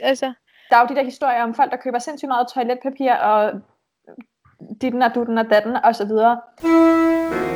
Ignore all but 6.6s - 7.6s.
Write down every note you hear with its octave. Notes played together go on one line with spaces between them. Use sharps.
E4
D#2 F3 A#3 C4 D#4 F#4